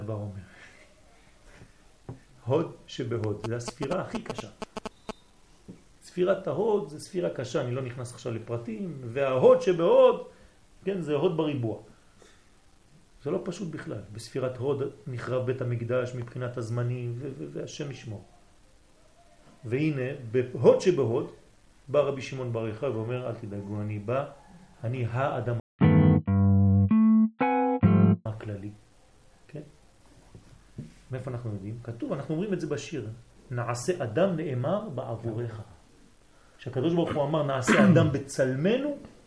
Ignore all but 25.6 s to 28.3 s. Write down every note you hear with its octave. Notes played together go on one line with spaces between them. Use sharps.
E2 G2 D#3 A3 B3
G2
A3
C4 B4 F#5 G#5
G#2 F3 G3 A3